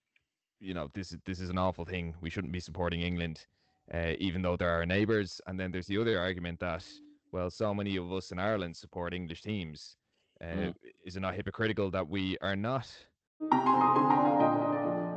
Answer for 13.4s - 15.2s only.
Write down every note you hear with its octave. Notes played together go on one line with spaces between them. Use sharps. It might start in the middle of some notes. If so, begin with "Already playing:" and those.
Already playing: D#4
C3 G5 A#5
G#5 C6
C4
C6 D#6
D3 G#5 C6
G5 A#5
D4
F5 G#5
A#2 D#5 G5
D4 D#5
D5
F3